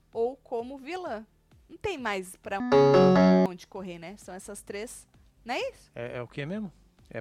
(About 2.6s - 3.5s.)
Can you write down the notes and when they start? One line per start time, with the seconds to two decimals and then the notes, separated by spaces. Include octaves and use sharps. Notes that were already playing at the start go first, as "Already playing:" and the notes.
Already playing: B3
2.72 C#3
2.94 F#3
3.16 F#2